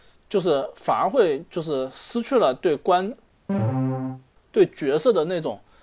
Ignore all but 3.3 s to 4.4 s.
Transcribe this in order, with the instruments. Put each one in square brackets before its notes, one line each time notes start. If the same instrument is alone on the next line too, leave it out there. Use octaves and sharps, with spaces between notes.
[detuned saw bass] G3
A2
C3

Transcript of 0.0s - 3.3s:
就是反而会就是失去了对观